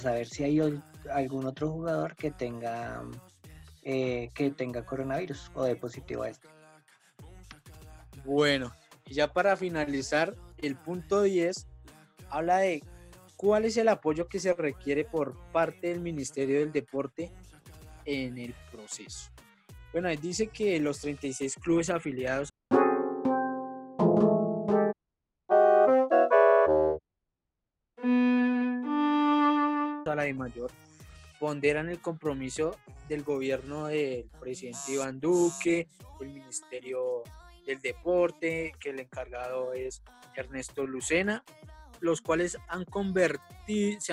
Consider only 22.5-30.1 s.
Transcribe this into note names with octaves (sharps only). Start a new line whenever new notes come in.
C4 C#4 F#4 G#4 A4
C4
E3 F3 G#3 A3
G#3 A3
G#3 G4 A4
G#3 F#4 G4 D#5
C4
B3 E4 F#4 C#5 E5 F5
G#4 B4 C#5 D5 E5
D#2
B3
D4